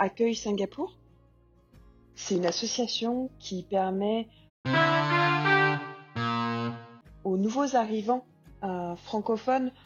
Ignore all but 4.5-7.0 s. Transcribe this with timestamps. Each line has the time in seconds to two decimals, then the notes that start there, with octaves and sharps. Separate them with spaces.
4.66 C3
4.74 D3 E4
5.09 F4
5.45 G4
6.16 A#2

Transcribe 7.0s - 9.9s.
aux nouveaux arrivants euh, francophones